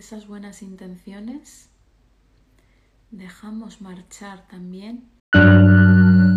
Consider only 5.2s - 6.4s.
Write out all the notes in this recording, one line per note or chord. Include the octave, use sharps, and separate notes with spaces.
G2 F#3 D4 F6 F#6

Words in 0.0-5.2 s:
esas buenas intenciones, dejamos marchar también